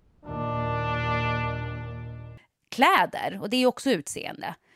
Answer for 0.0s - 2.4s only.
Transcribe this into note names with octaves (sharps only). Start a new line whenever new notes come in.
D#2 A#2 D4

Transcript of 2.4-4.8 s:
kläder och det är ju också utseende.